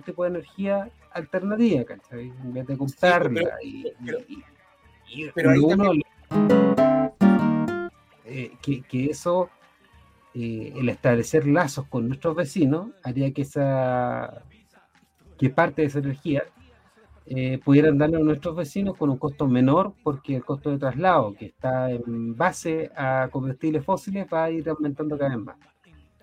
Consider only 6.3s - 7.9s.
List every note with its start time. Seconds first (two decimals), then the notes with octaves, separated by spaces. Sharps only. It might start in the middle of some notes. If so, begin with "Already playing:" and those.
6.31 D#3 E3 G#3
6.49 C#3 F#3 G#3 A3 C#4 B4
6.77 D2 D3 C4 A4 E5
7.21 G3 A#3 C#4 F4
7.39 D#3 A#3
7.68 F4